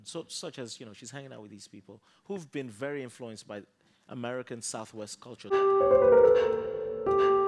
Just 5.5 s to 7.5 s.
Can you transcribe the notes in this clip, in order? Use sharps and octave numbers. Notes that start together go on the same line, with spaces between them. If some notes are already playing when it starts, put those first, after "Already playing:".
Already playing: G4
C#5
C5
B4
A#4
A4
G4